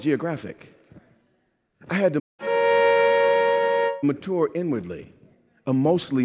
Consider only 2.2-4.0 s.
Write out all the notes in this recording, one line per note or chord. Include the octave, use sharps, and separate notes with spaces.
A#4 C#5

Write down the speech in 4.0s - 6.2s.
mature inwardly emotionally,